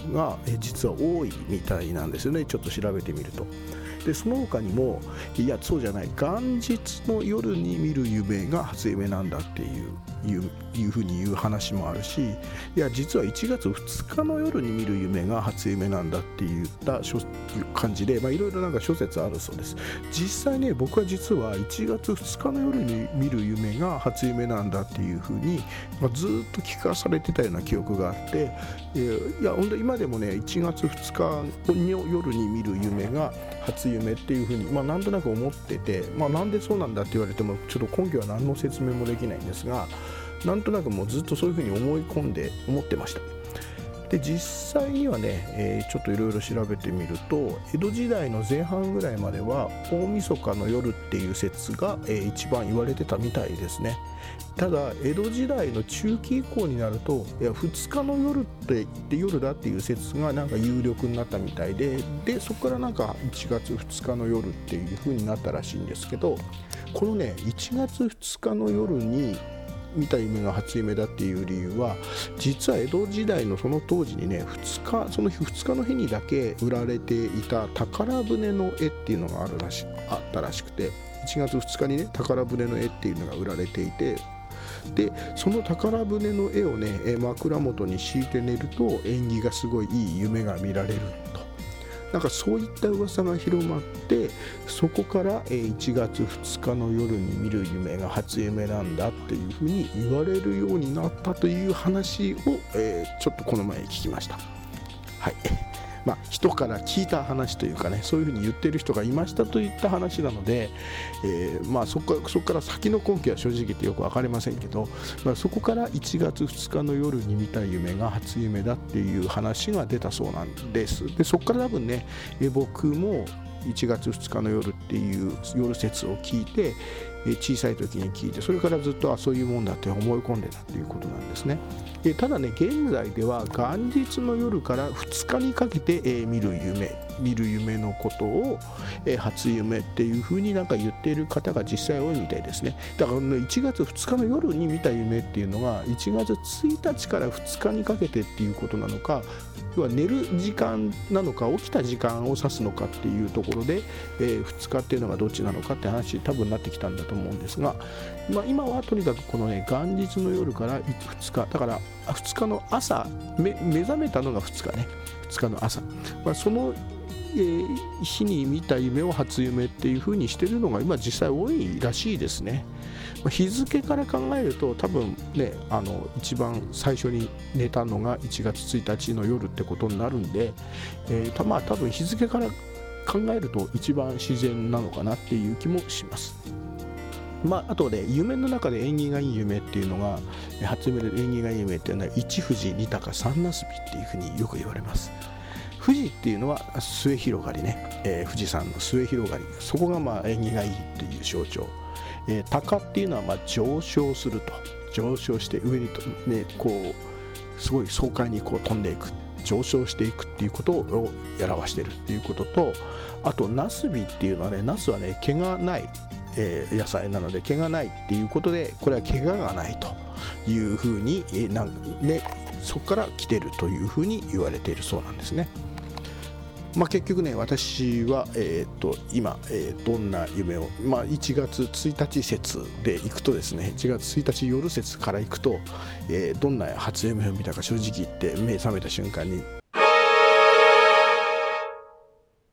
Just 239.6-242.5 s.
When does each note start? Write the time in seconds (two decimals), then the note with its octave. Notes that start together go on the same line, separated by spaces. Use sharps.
239.78 A4 A#4 C#5 D#5 G#5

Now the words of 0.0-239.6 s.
が、え実は多いみたいなんですよねちょっと調べてみると。でその他にもいやそうじゃない。元日の夜に見る夢が初夢なんだっていういういうふうに言う話もあるし いや実は1月2日の夜に見る夢が初夢なんだって言った 感じでいろいろなんか諸説あるそうです。実際ね僕は実は1月2日の夜に見る夢が初夢なんだっていうふうに、まあ、ずっと聞かされてたような記憶があって いや本当今でもね1月2日の夜に見る夢が 初夢っていうふうに、まあ、なんとなく思ってて、まあ、なんでそうなんだって言われてもちょっと根拠は何の説明もできないんですがなんとなくもうずっとそういうふうに思い込んで思ってました。で実際にはね、えー、ちょっといろいろ調べてみると江戸時代の前半ぐらいまでは大晦日の夜っていう説が、えー、一番言われてたみたいですね。ただ江戸時代の中期以降になるといや2日の夜って言って夜だっていう説がなんか有力になったみたいででそこからなんか1月2日の夜っていう風になったらしいんですけど このね1月2日の夜に 見た夢が初夢だっていう理由は 実は江戸時代のその当時にね2日その日2日の日にだけ売られていた宝船の絵っていうのがあるらしあったらしくて 1月2日にね宝船の絵っていうのが売られていて でその宝船の絵をね枕元に敷いて寝ると縁起がすごいいい夢が見られると。なんかそういった噂が広まって そこから1月2日の夜に見る夢が初夢なんだっていうふうに言われるようになったという話を、えー、ちょっとこの前聞きました。はいまあ、人から聞いた話というかねそういうふうに言ってる人がいましたといった話なので、えー、まあ、そこそこから先の根拠は正直言ってよく分かりませんけど、まあ、そこから1月2日の夜に見た夢が初夢だっていう話が出たそうなんですでそこから多分ね、え僕も 1月2日の夜っていう夜説を聞いて 小さい時に聞いてそれからずっとあそういうもんだって思い込んでたっていうことなんですね。ただね現在では元日の夜から2日にかけて、えー、見る夢。見る夢のことを、えー、初夢っていう風になんか言っている方が実際多いみたいですね。だから、ね、1月2日の夜に見た夢っていうのが1月1日から2日にかけてっていうことなのか 要は寝る時間なのか起きた時間を指すのかっていうところで、えー、2日っていうのがどっちなのかって話多分なってきたんだと思うんですが、まあ、今はとにかくこのね元日の夜から2日だから2日の朝 目覚めたのが2日ね。2日の朝、まあ、そのえー、日に見た夢を初夢っていう風にしてるのが今実際多いらしいですね。日付から考えると多分ねあの一番最初に寝たのが1月1日の夜ってことになるんで、えー、たまあ多分日付から考えると一番自然なのかなっていう気もします。まあ、あとね夢の中で縁起がいい夢っていうのが初夢で縁起がいい夢っていうのは一富士二鷹三なすびっていうふうによく言われます。富士っていうのは末広がりね、えー、富士山の末広がり。そこがまあ縁起がいいっていう象徴。えー、鷹っていうのはま上昇すると。上昇して上にと、ね、こうすごい爽快にこう飛んでいく。上昇していくっていうことを表しているっていうこととあとナスビっていうのはねナスはね毛がない、えー、野菜なので毛がないっていうことでこれは怪我がないというふうに、えー、なんねそこから来てるというふうに言われているそうなんですね。まあ、結局ね私は、えーと、今、えー、どんな夢を、まあ、1月1日説でいくとですね1月1日夜説からいくと、えー、どんな初夢を見たか正直言って目覚めた瞬間に